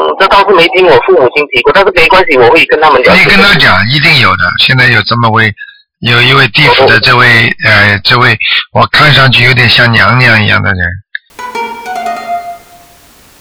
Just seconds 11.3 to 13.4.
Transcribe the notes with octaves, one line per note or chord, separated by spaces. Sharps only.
B4
A#4
F#5
F5
D#5
F5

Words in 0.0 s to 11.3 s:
这倒是没听我父母亲提过，但是没关系，我会跟他们聊。你跟他讲，一定有的。现在有这么位，有一位地府的这位呃，这位我看上去有点像娘娘一样的人，